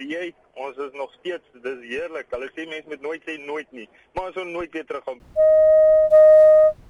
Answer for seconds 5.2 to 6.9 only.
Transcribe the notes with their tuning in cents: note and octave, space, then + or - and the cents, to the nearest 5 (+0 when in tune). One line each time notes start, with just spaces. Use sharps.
D#5 +5
D#5 -5